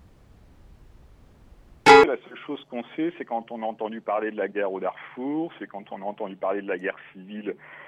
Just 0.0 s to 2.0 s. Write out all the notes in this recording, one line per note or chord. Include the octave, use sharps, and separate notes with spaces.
C#4 G#4 A4 B5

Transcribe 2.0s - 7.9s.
Et la seule chose qu'on sait, c'est quand on a entendu parler de la guerre au Darfour, c'est quand on a entendu parler de la guerre civile